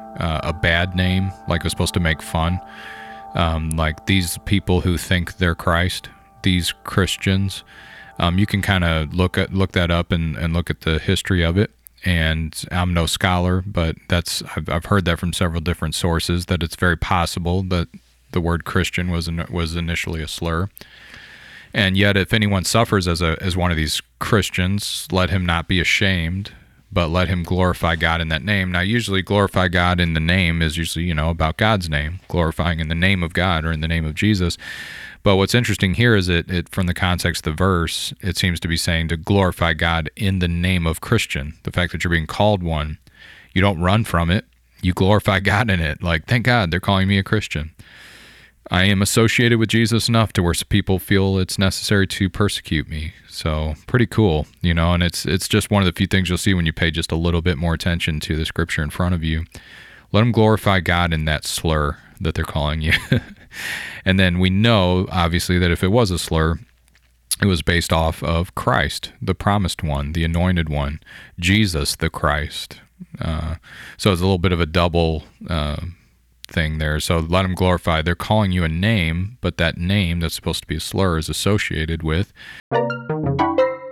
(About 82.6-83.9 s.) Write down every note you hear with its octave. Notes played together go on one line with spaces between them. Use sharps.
C3 A#3 B4 D5 A#5
F6
D#3
F2 C#3
D4 E4 F#5 G5 B5 C#6
C5 B5 E6 A#6 C7